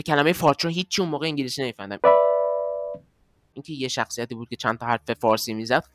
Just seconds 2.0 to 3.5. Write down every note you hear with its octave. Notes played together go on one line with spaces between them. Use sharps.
B4 D5 E5 B5